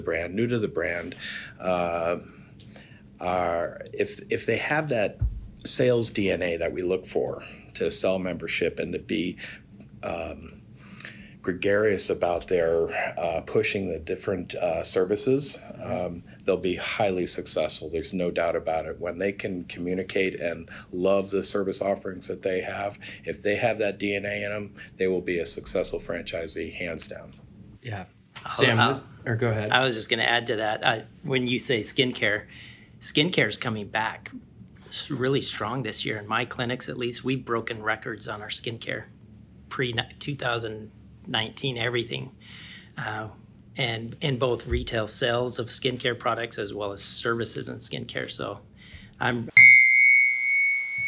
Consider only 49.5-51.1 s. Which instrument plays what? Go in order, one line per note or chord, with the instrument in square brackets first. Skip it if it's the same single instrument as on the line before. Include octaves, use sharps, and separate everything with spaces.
[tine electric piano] C7 [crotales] C#7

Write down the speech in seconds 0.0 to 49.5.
brand, new to the brand, uh, are if if they have that sales DNA that we look for, to sell membership and to be um, gregarious about their uh, pushing the different uh, services, um, they'll be highly successful. There's no doubt about it. When they can communicate and love the service offerings that they have, if they have that DNA in them, they will be a successful franchisee, hands down. Yeah. Sam, uh, or go ahead. I was just going to add to that. I, when you say skincare, skincare is coming back really strong this year. In my clinics, at least, we've broken records on our skincare pre 2019, everything. Uh, and in both retail sales of skincare products as well as services in skincare. So I'm,